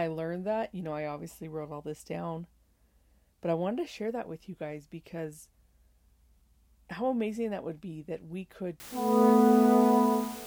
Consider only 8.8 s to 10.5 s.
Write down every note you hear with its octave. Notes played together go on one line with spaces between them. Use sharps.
A3 B3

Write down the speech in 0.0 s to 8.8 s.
I learned that, you know, I obviously wrote all this down, but I wanted to share that with you guys because how amazing that would be that we could